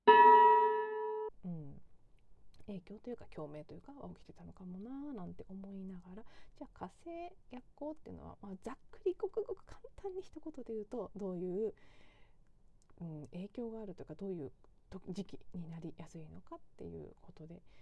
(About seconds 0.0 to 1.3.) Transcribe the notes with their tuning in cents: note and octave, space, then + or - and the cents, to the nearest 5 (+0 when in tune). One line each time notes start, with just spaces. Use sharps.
A4 -30 B5 -45